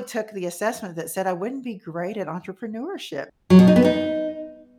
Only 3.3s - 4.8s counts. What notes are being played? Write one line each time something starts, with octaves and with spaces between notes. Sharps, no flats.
F#3
B2
D#4
B3
D#4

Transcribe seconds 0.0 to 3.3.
took the assessment that said I wouldn't be great at entrepreneurship.